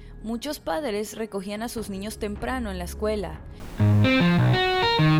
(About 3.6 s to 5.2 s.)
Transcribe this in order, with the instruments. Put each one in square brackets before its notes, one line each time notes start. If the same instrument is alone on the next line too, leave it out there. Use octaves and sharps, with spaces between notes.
[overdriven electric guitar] G#2
C4
F3
B1
F#4
A#4
D#3